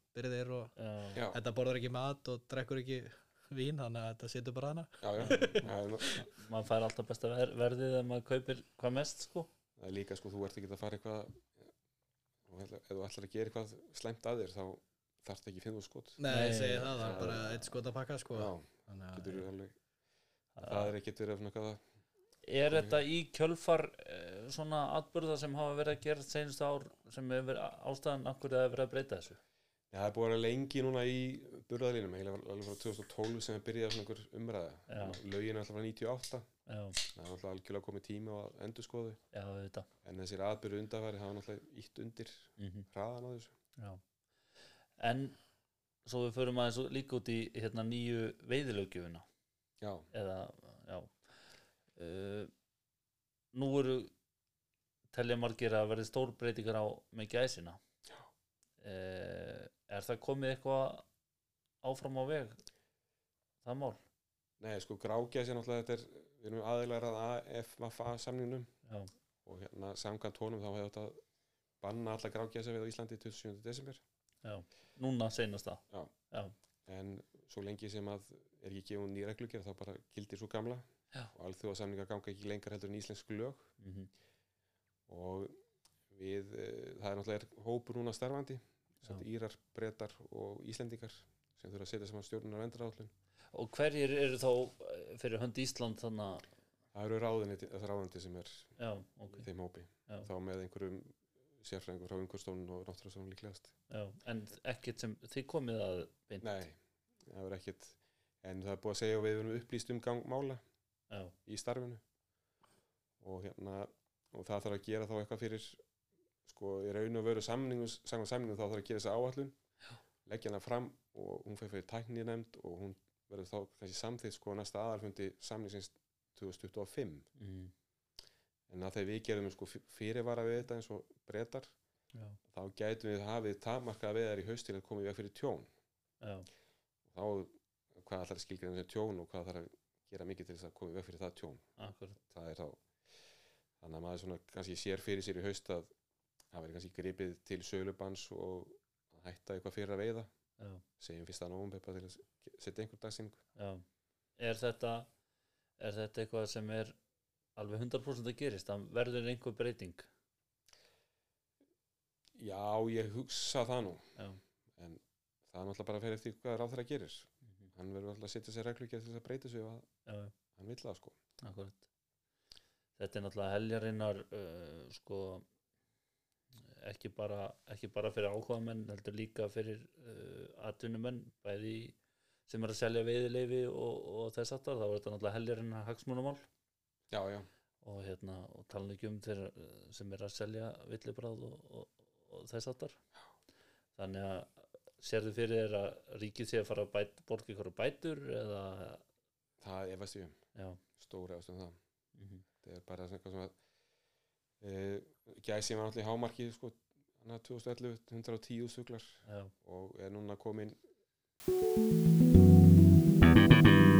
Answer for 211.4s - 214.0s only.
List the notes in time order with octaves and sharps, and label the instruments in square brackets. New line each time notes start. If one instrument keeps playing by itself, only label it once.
[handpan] F#4
A4
A3
E3
E3
B3
[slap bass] F#2 [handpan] F#4
[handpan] E3
E3
E4
D#3
G3
[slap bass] E2 [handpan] B3
[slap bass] G2 [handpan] E4
[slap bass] A2 [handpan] D#3
[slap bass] G2 [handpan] E4
[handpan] F#3